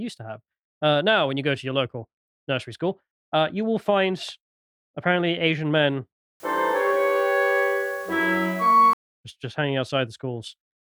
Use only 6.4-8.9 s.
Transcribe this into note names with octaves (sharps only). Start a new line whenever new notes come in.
E3 G3 D4 D#4 A4 C5
G4 B4 C#5
F#2 F#3 E4
A#3 C#6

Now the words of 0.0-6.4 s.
used to have. Uh, now, when you go to your local nursery school, uh, you will find apparently Asian men